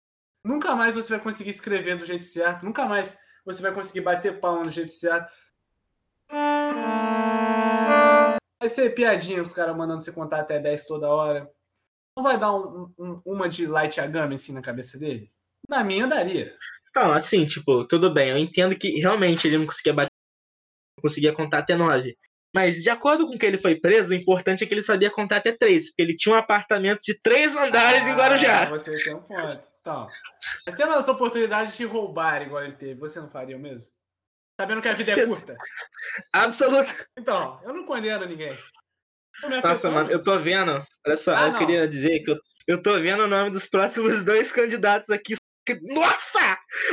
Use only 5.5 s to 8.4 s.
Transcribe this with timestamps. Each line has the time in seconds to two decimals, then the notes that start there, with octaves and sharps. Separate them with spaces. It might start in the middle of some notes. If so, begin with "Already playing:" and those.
6.32 D4
6.76 A3 A#3
7.85 D4